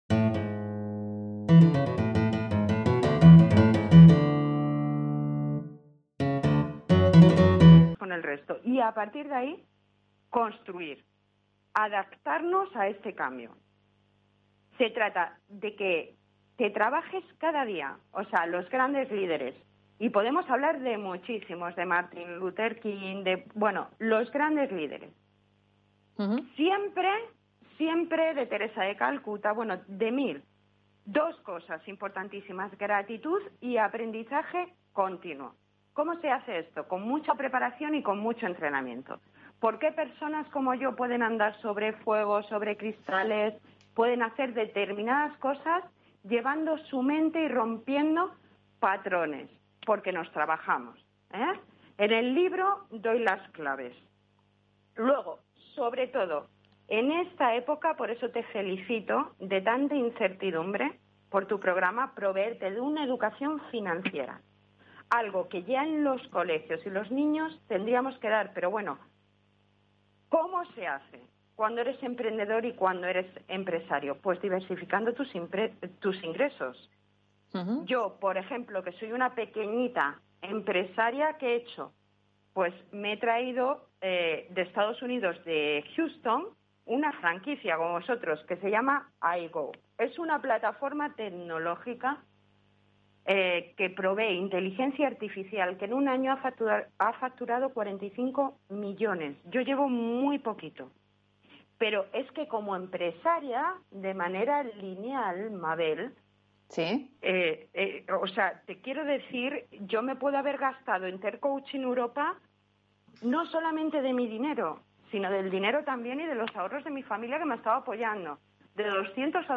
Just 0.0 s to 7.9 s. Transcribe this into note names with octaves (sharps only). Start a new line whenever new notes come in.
A2
G#2
E3
D3
C#3
B2
A2
A2
A2
G#2
A2
B2
D2 D3
E2 E3
A2
G#2
A2
G#2
E2 E3
D2 D3
C#3
D2 D3
F#2 F#3
E3
F#3
E2 E3
F#2 F#3
E2 E3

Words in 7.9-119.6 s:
con el resto. Y a partir de ahí, construir, adaptarnos a este cambio. Se trata de que te trabajes cada día, o sea, los grandes líderes, y podemos hablar de muchísimos, de Martin Luther King, de, bueno, los grandes líderes. Siempre siempre de Teresa de Calcuta, bueno, de mil. Dos cosas importantísimas, gratitud y aprendizaje continuo. ¿Cómo se hace esto? Con mucha preparación y con mucho entrenamiento. ¿Por qué personas como yo pueden andar sobre fuego, sobre cristales, pueden hacer determinadas cosas llevando su mente y rompiendo patrones? Porque nos trabajamos. ¿eh? En el libro doy las claves. Luego, sobre todo, En esta época, por eso te felicito de tanta incertidumbre por tu programa, proveerte de una educación financiera. Algo que ya en los colegios y los niños tendríamos que dar, pero bueno, ¿cómo se hace? cuando eres emprendedor y cuando eres empresario? Pues diversificando tus, tus ingresos. Yo, por ejemplo, que soy una pequeñita empresaria, ¿qué he hecho? Pues me he traído eh, de Estados Unidos, de Houston, una franquicia como vosotros que se llama iGo. Es una plataforma tecnológica eh, que provee inteligencia artificial que en un año ha, ha facturado 45 millones. Yo llevo muy poquito. Pero es que como empresaria, de manera lineal, Mabel, Sí. Eh, eh, o sea, te quiero decir, yo me puedo haber gastado en Coaching Europa no solamente de mi dinero, sino del dinero también y de los ahorros de mi familia que me estaba apoyando, de 200 a